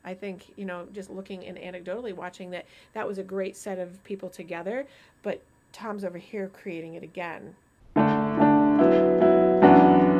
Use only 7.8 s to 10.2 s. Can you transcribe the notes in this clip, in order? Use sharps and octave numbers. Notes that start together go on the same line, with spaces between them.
D3 A3 D4
D3 A3 D4
F#3 B3 E4
F#3 B3 E4
F#2 E3 B3 D4 F#4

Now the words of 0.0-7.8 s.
I think you know, just looking and anecdotally watching that that was a great set of people together, but Tom's over here creating it again,